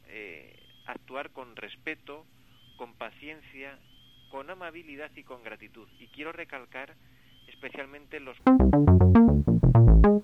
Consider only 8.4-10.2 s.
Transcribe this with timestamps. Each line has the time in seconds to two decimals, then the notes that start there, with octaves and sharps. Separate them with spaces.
8.47 C4
8.59 C2
8.73 D3
8.87 F#2
9.00 F#2
9.15 A#3
9.28 D2
9.47 A#1
9.63 F1
9.75 A#2
9.87 A1
10.04 G#3